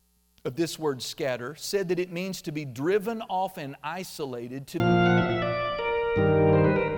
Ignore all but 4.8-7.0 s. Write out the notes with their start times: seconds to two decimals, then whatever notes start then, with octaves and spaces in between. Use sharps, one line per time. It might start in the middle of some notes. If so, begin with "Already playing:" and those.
Already playing: A#2 F3 F5
5.06 F#5
5.18 E5
5.30 E5
5.42 D5
5.79 A#4
6.16 G2 D#3 G3
6.53 C5
6.65 B4
6.76 A#4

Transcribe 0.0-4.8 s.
of this word scatter said that it means to be driven off and isolated, to